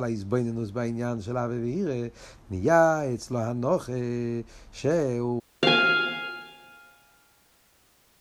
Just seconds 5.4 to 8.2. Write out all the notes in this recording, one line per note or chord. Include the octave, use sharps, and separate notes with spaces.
F5 G#5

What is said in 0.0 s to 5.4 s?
ההזבנינוס בעניין של אבי ואירא, נהיה אצלו הנוכה שהוא